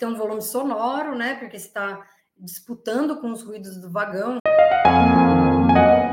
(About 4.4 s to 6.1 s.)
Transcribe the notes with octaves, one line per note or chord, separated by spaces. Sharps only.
D#5
F5
F#5
F2 F5 G#5
A#3
F2
D#3
F2
A#3
G#5
F#2 D#5 F#5
B3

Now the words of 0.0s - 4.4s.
ter um volume sonoro, né, porque você está disputando com os ruídos do vagão,